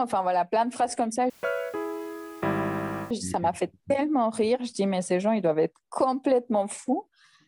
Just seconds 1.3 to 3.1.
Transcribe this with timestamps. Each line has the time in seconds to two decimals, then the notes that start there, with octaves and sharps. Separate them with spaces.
1.43 B4 C#5 E5 F6
1.74 E4 G#4
2.42 G#1 G3 E4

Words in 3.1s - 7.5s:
ça m'a fait tellement rire. Je dis, mais ces gens, ils doivent être complètement fous.